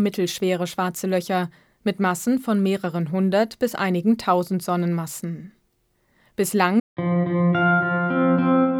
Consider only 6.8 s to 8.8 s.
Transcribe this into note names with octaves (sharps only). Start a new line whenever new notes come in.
F3
F3
F3 F5
F3
C4
C4